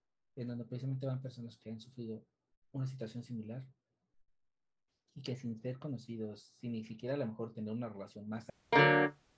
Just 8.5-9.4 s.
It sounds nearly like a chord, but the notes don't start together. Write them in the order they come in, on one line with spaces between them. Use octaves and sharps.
A#3 D3 F#3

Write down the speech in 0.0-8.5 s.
en donde precisamente van personas que han sufrido una situación similar y que sin ser conocidos, sin ni siquiera a lo mejor tener una relación más